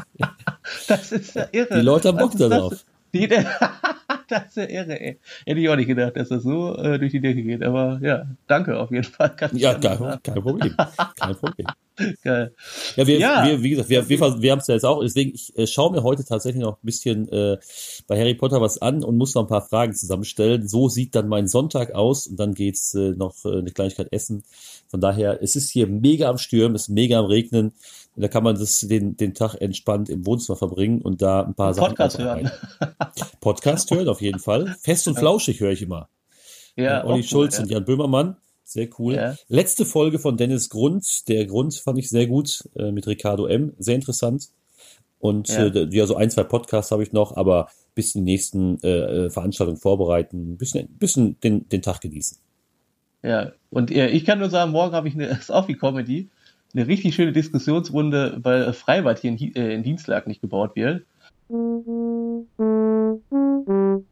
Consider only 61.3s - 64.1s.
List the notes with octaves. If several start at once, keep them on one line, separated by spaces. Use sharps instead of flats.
A#3
A#3
A3
C#4
G3